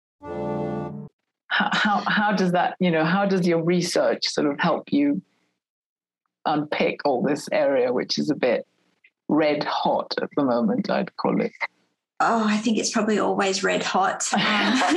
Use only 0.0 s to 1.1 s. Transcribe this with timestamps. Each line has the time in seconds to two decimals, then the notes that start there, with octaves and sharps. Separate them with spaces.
0.23 F2 D3 F#3 G#3 D4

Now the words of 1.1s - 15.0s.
how, how, how does that you know how does your research sort of help you unpick all this area, which is a bit red hot at the moment, I'd call it. Oh, I think it's probably always red hot. Um,